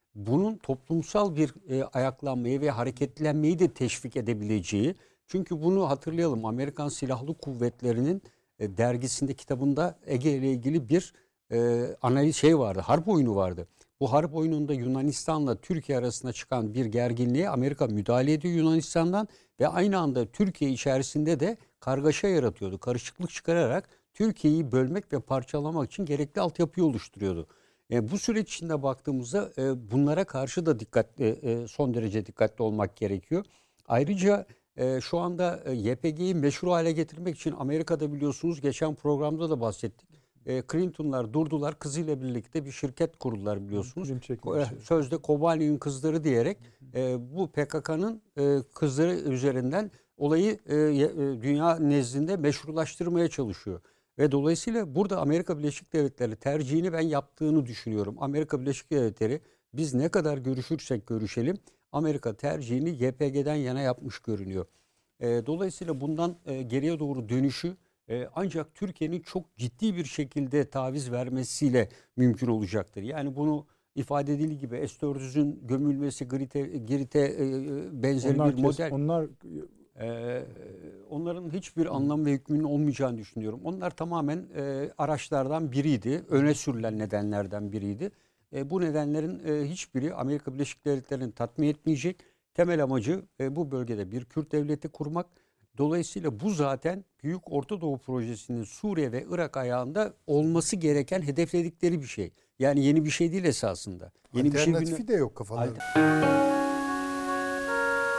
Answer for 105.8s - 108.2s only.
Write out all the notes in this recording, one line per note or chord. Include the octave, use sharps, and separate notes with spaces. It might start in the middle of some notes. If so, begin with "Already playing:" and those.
Already playing: F#5
D#3
F#4
C#4
C#5
F#4
C#5
A#4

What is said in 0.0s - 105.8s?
bunun toplumsal bir e, ayaklanmayı ve hareketlenmeyi de teşvik edebileceği. Çünkü bunu hatırlayalım Amerikan Silahlı Kuvvetleri'nin e, dergisinde kitabında Ege ile ilgili bir e, analiz şey vardı. Harp oyunu vardı. Bu harp oyununda Yunanistan'la Türkiye arasında çıkan bir gerginliğe Amerika müdahale ediyor Yunanistan'dan ve aynı anda Türkiye içerisinde de kargaşa yaratıyordu. Karışıklık çıkararak Türkiye'yi bölmek ve parçalamak için gerekli altyapıyı oluşturuyordu. E, bu süreç içinde baktığımızda e, bunlara karşı da dikkatli, e, son derece dikkatli olmak gerekiyor. Ayrıca e, şu anda e, YPG'yi meşru hale getirmek için Amerika'da biliyorsunuz geçen programda da bahsettik. E, Clinton'lar durdular kızıyla birlikte bir şirket kurdular biliyorsunuz. E, sözde Kobani'nin kızları diyerek e, bu PKK'nın e, kızları üzerinden olayı e, e, dünya nezdinde meşrulaştırmaya çalışıyor. Ve dolayısıyla burada Amerika Birleşik Devletleri tercihini ben yaptığını düşünüyorum. Amerika Birleşik Devletleri biz ne kadar görüşürsek görüşelim Amerika tercihini YPG'den yana yapmış görünüyor. E, dolayısıyla bundan e, geriye doğru dönüşü e, ancak Türkiye'nin çok ciddi bir şekilde taviz vermesiyle mümkün olacaktır. Yani bunu ifade edildiği gibi S-400'ün gömülmesi Girit'e Girit'e e, benzer onlar bir model. onlar ee, onların hiçbir anlam ve hükmünün olmayacağını düşünüyorum. Onlar tamamen e, araçlardan biriydi. Öne sürülen nedenlerden biriydi. E, bu nedenlerin e, hiçbiri Amerika Birleşik Devletleri'ni tatmin etmeyecek. Temel amacı e, bu bölgede bir Kürt devleti kurmak Dolayısıyla bu zaten Büyük Orta Doğu Projesi'nin Suriye ve Irak ayağında olması gereken hedefledikleri bir şey. Yani yeni bir şey değil esasında. Yeni Alternatifi bir şey de yok kafalarında.